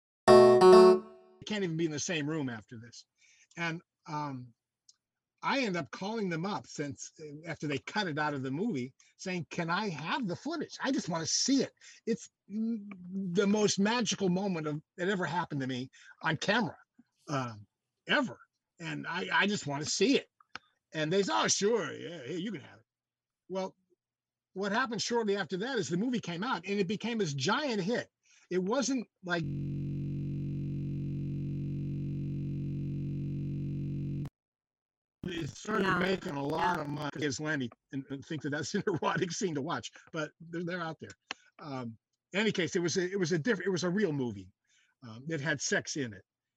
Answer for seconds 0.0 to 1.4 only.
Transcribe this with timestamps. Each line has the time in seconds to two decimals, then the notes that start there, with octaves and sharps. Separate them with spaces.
0.28 B2 A3
0.61 F#3
0.73 A3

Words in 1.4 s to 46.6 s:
can't even be in the same room after this, and um, I end up calling them up since uh, after they cut it out of the movie, saying, "Can I have the footage? I just want to see it. It's the most magical moment of that ever happened to me on camera, um, ever, and I I just want to see it." And they said, "Oh, sure, yeah, here, you can have it." Well, what happened shortly after that is the movie came out and it became this giant hit. It wasn't like it started Yeah. making a lot of money against Lenny and, and think that that's an erotic scene to watch, but they're, they're out there. Um, in any case, it was a, it was a different, it was a real movie. Um, it had sex in it,